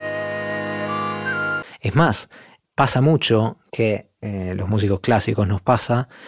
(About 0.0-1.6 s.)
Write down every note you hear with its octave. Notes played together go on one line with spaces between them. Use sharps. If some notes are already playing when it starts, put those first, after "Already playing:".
Already playing: G#2 D#3 G#3 B3 F4 D#5
D6
G6
F6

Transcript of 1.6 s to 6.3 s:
Es más, pasa mucho que eh, los músicos clásicos nos pasa